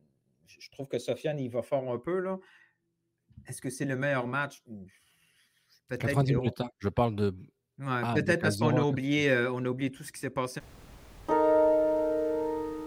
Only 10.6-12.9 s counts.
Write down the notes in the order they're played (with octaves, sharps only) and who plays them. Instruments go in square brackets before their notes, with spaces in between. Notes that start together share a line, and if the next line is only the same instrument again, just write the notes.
[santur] D#4 A4 A#4